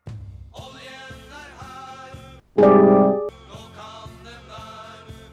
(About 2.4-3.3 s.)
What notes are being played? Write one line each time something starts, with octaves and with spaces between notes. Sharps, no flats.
G#2 C3 G3 G4 G#4 D5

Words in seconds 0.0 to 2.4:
Oljen er her,